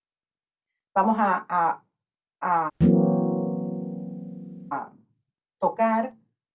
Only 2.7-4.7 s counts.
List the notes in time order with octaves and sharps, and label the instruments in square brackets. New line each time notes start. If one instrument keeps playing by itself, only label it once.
[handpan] E3 F#3 A#3 C4